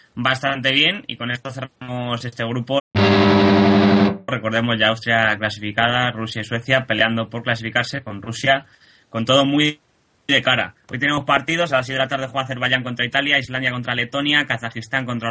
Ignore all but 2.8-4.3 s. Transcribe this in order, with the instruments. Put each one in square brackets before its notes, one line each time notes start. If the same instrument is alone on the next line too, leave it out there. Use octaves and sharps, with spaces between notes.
[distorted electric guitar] G#2 G3